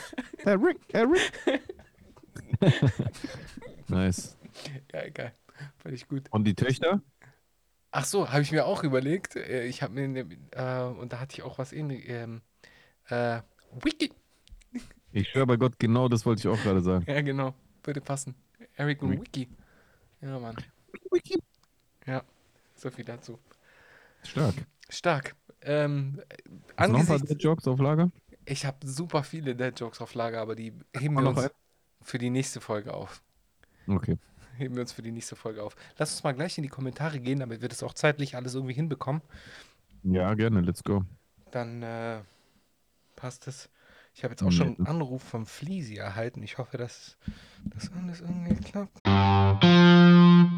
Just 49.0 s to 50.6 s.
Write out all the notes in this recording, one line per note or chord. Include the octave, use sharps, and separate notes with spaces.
G2
F3